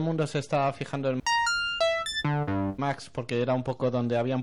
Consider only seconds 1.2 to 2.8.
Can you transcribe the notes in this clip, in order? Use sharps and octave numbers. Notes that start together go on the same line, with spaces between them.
A#5
F6
E5
A6
D3
G2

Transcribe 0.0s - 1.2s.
mundo se estaba fijando en